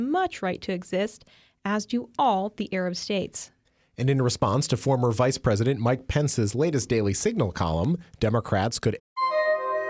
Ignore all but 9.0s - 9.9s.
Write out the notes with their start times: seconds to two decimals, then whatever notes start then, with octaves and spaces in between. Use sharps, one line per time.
9.17 F3 C6
9.30 D#5
9.45 C3
9.57 C5
9.71 D#5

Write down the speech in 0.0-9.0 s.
much right to exist as do all the Arab states. And in response to former Vice President Mike Pence's latest Daily Signal column, Democrats could